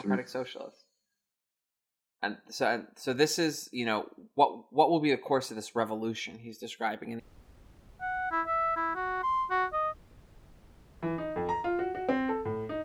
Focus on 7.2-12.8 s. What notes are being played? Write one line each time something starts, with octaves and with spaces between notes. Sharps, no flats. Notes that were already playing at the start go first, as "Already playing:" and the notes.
F#5
E4
E5
E4
F#4
C6
F#4
D#5
E3
D#4
F2
A#5
F4
F#4
F#4
C4
A4
A2
D#4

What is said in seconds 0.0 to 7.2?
or- Democratic Socialists. And so, and so this is, you know, what what will be the course of this revolution he's describing in